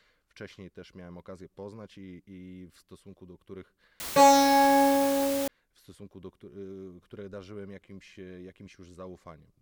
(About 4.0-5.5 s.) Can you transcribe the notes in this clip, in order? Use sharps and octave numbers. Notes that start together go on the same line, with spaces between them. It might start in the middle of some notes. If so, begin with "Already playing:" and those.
C#4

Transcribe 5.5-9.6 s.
w stosunku do y, które darzyłem jakimś, e, jakimś już zaufaniem.